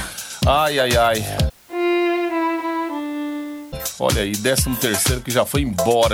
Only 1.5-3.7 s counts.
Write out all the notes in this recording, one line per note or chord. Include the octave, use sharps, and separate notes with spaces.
F4
E4
E4
D4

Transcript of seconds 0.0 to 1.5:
Ai, ai, ai.